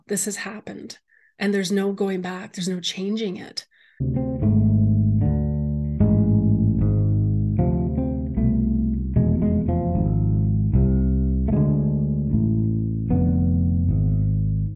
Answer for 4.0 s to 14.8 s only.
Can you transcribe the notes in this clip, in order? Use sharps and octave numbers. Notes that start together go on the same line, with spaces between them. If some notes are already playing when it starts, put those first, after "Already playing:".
Already playing: D2 C3
C4
G#1 G#2 A3
D2 D3
A1 G#2 G#3
G#1 G#2
D2 C3 F3
C4
C2 B2 A3
F1 E2 B2 G#3
G#3
F3
G#1 G#2
C2 C3
A3
D2 D3 G#3
A1 A2
F1 F2 D3 B3
G#1 G#2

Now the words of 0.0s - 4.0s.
This has happened. And there's no going back. There's no changing it